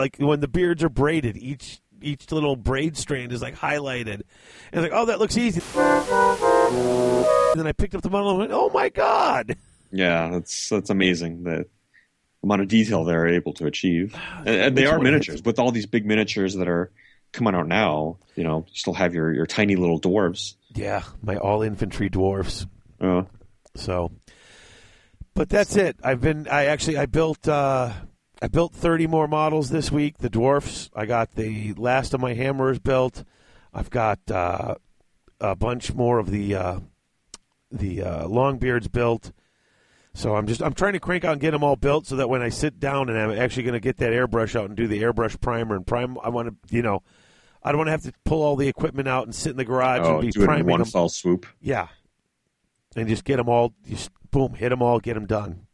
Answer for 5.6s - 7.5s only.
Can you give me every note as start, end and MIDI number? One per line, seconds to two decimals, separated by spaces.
5.75 5.97 52
5.75 5.97 62
5.75 5.97 66
5.75 5.97 72
6.08 6.30 55
6.08 6.30 70
6.08 6.30 71
6.40 6.66 64
6.40 6.66 65
6.40 6.66 68
6.40 6.66 70
6.40 6.66 72
6.69 7.21 41
6.69 7.21 47
7.23 7.52 71
7.23 7.52 73
7.23 7.52 75